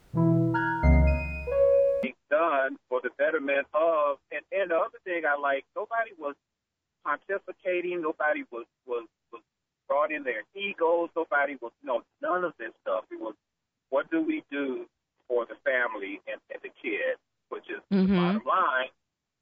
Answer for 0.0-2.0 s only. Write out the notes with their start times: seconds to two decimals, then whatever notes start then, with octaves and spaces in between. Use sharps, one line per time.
0.13 B2 E3 E4
0.54 A#5 F6 F#6 G#6
0.83 C#2 C#3 E3 B3 D#5 C7
1.07 D#7
1.47 B4 C#5